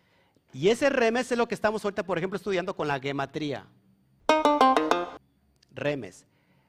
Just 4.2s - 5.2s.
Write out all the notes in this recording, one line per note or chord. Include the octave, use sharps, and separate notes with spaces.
D#4
D4
C4
D#3
F3